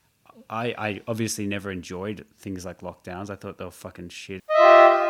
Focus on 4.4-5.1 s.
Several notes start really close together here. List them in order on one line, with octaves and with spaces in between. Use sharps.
D#5 E5 F4 G4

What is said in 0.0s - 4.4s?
I, I obviously never enjoyed things like lockdowns. I thought they were fucking shit.